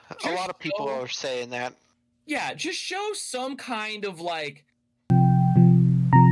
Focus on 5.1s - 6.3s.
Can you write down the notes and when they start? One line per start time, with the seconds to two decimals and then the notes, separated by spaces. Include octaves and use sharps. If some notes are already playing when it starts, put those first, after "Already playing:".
Already playing: C3 F3 G5
5.56 C3 F3
6.13 C3 F3 A#5